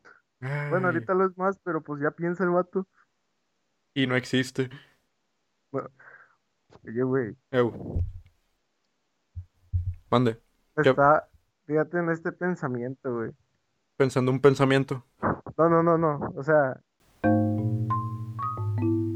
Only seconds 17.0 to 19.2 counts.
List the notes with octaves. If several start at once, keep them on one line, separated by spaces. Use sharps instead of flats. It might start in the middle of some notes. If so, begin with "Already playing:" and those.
G#2 A3 D#4 C5 F5 G6
A#2
C6
C#6 D#6
G#2
B3 E4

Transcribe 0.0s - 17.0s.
Bueno, ahorita lo es más, pero pues ya piensa el vato. Y no existe. Bueno, oye, güey, Eu. Mande. Está, fíjate en este pensamiento, güey. Pensando un pensamiento. No, no, no, no. O sea,